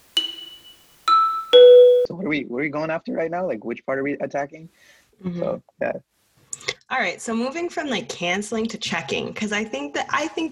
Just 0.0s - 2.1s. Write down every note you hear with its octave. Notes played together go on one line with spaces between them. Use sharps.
F#7
E6
B4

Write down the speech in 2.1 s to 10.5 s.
So what are we what are we going after right now? Like which part are we attacking? Mhm. So yeah. All right, so moving from like canceling to checking because I think that I think